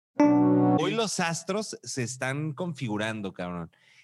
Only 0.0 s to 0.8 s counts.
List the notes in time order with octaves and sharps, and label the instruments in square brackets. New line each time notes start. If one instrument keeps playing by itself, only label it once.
[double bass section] B2 F#3 C#4 [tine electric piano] D4